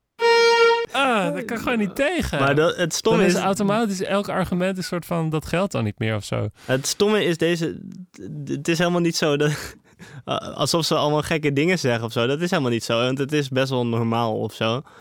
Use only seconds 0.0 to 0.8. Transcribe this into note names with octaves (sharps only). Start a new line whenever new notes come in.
A#4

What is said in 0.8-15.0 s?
ah, dat kan gewoon niet tegen. Maar dat, het, stomme is is, automatisch elk argument een soort van dat geldt dan niet meer of zo. het stomme is deze... Het is helemaal niet zo dat... Alsof ze allemaal gekke dingen zeggen of zo. Dat is helemaal niet zo. Want het is best wel normaal of zo.